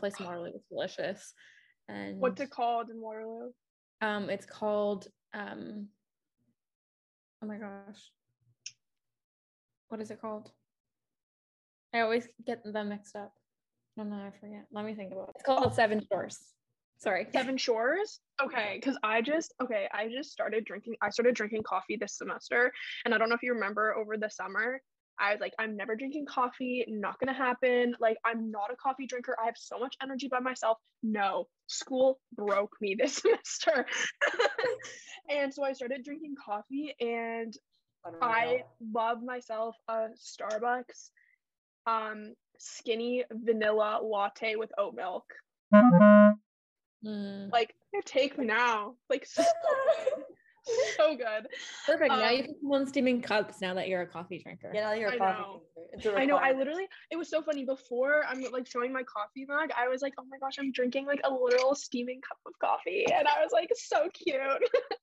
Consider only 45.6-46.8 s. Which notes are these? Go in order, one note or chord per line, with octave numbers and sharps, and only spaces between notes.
G#3
B3
F3
G#3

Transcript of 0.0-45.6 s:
place in Waterloo. It's delicious. And what's it called in Waterloo? Um, it's called um oh my gosh. What is it called? I always get them mixed up. No, no, I forget. Let me think about it. It's called Seven Shores. Sorry. Seven Shores. Okay, because I just okay, I just started drinking. I started drinking coffee this semester, and I don't know if you remember over the summer. I was like, I'm never drinking coffee. Not gonna happen. Like, I'm not a coffee drinker. I have so much energy by myself. No, school broke me this semester, and so I started drinking coffee, and don't I love myself a Starbucks, um, skinny vanilla latte with oat milk.